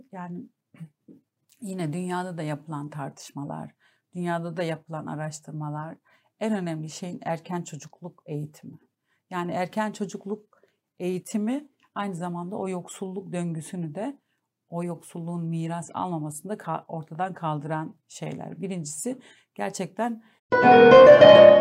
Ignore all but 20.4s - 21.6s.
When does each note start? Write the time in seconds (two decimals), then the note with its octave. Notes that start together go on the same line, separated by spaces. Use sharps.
20.52 B4
20.62 C#3 E3 G#3 B3
20.72 A#4
20.91 C#3 C5
21.06 D5
21.21 F3 G#3 C#4 D#5
21.35 C#5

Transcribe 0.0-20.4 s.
yani yine dünyada da yapılan tartışmalar, dünyada da yapılan araştırmalar en önemli şeyin erken çocukluk eğitimi. Yani erken çocukluk eğitimi aynı zamanda o yoksulluk döngüsünü de o yoksulluğun miras almamasını da ortadan kaldıran şeyler. Birincisi gerçekten